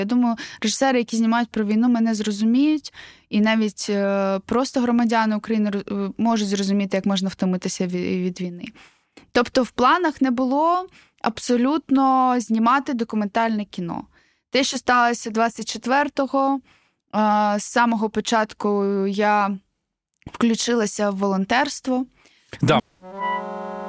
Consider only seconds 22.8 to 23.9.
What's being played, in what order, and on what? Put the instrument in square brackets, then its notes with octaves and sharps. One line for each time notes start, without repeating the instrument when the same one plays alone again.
[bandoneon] F#3
G3
[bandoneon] F#3 G#3 [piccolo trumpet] B5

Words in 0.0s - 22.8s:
думаю, режисери, які знімають про війну, мене зрозуміють, і навіть е, просто громадяни України е, можуть зрозуміти, як можна втомитися від війни. Тобто, в планах не було абсолютно знімати документальне кіно. Те, що сталося 24-го, з самого початку я включилася в волонтерство. Да,